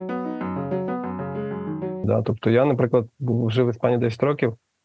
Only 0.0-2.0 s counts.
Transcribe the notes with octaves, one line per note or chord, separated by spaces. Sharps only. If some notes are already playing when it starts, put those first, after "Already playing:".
Already playing: F#3
B3
D#4
F#2
C#3
F#3
B3
F#2
C#3
G#3
F#2
D#3
F#3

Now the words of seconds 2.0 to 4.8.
Да? Тобто я, наприклад, жив в Іспанії 10 років,